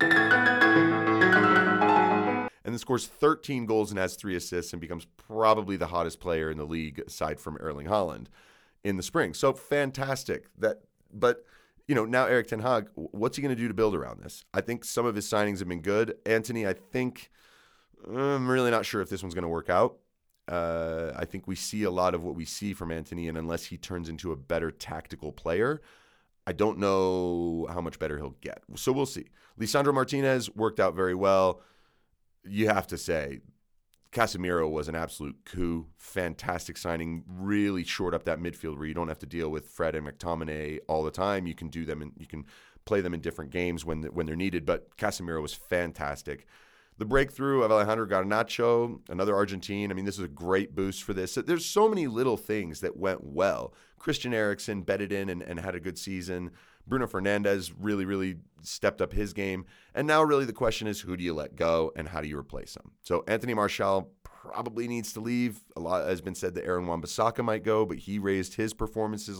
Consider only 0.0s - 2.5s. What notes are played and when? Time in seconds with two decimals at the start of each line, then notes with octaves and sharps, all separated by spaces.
0.01 E3 A6
0.11 A6
0.16 A2 G#6
0.31 B3 F#6
0.46 B3 G#6
0.61 A2 G#6
0.76 E3
0.91 A2
1.07 A2
1.21 F#3 G#6
1.33 G#2 F#6
1.44 E6
1.51 F#3 F#6
1.66 G#2
1.81 G#2 G#5
1.89 A5
1.96 F#3 G#5
2.11 G#2
2.27 B3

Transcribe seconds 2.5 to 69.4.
and then scores 13 goals and has three assists and becomes probably the hottest player in the league aside from Erling Haaland in the spring. So fantastic. That, but you know, now Erik Ten Hag, what's he going to do to build around this? I think some of his signings have been good. Antony, I think I'm really not sure if this one's going to work out. Uh, I think we see a lot of what we see from Antony, and unless he turns into a better tactical player, I don't know how much better he'll get. So we'll see. Lisandro Martinez worked out very well. You have to say Casemiro was an absolute coup. Fantastic signing. Really short up that midfield where you don't have to deal with Fred and McTominay all the time. You can do them and you can play them in different games when when they're needed. But Casemiro was fantastic. The breakthrough of Alejandro Garnacho, another Argentine. I mean, this is a great boost for this. There's so many little things that went well. Christian Eriksen bedded in and, and had a good season. Bruno Fernandes really, really stepped up his game. And now, really, the question is who do you let go and how do you replace him? So, Anthony Martial probably needs to leave. A lot has been said that Aaron Wan-Bissaka might go, but he raised his performances